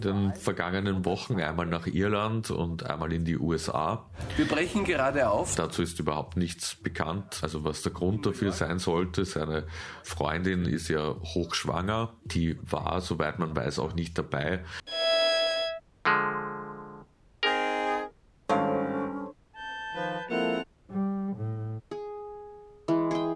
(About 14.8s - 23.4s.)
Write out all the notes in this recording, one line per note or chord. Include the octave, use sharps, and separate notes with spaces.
E5 G#6
D3 F3 G#3
C4 D#4 G#4 A#4
G#1 G2 C#4 A4 C5 C#5 F5
A5 G6
D#3 F3 B4
F3 G#3 A#3 C4 E4 A4 F#5 F7
G3
A2
G#4
E3 G#3
G#4 G5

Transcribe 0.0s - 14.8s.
den vergangenen Wochen, einmal nach Irland und einmal in die USA. Wir brechen gerade auf. Dazu ist überhaupt nichts bekannt, also was der Grund dafür sein sollte. Seine Freundin ist ja hochschwanger, die war, soweit man weiß, auch nicht dabei.